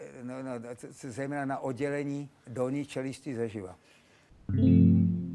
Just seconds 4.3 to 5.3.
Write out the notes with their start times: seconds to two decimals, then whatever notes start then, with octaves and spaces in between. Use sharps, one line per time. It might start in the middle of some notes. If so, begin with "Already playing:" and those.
4.49 G2
4.54 C3
4.58 A3
4.62 C4
4.67 F3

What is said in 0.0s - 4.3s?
No, no, zejména na oddělení dolní čelisti ze živa.